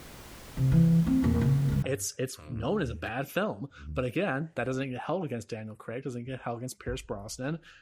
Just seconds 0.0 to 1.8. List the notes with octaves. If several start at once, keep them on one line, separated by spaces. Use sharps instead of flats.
C3
E3
C4
A#1 E2
C#3
C#2 G2